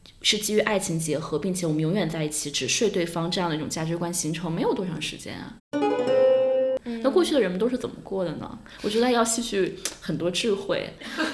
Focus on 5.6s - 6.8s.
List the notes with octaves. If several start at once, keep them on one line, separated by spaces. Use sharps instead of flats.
D4
G#4
B4
B3
C4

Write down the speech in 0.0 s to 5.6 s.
是基于爱情结合，并且我们永远在一起，只睡对方这样的一种价值观形成，没有多长时间啊。